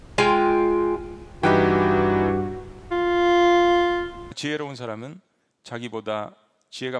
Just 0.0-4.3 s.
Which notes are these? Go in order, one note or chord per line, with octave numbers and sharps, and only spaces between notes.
G#3 F4 G5 G#5
G2 E3 D#4 E4 F#4 G4 B4 G5
F4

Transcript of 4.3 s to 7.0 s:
지혜로운 사람은 자기보다 지혜가